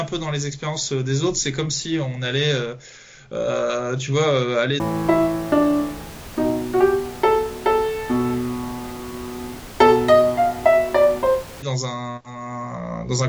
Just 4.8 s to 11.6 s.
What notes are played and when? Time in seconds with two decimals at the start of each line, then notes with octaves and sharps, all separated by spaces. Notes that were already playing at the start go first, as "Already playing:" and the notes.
Already playing: A2 E3
5.09 E4
5.52 D4
6.37 B2 D#4
6.74 F#4
6.80 G4
7.23 A4
7.66 A4
8.10 B2
9.80 B2 A4
10.08 D#5
10.37 F5
10.66 E5
10.94 D5
11.23 C5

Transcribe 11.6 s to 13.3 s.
dans un, un- dans un